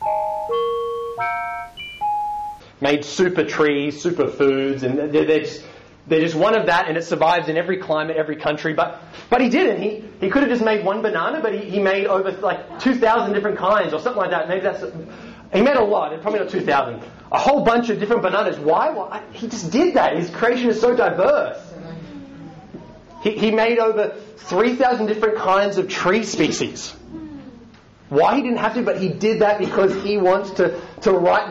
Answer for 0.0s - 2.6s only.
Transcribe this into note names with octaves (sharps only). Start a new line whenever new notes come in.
D#5 G#5 A5
A#4 C#6 G7
F5 A#5 E6 G6 C#7 D7
D7 F#7
G#5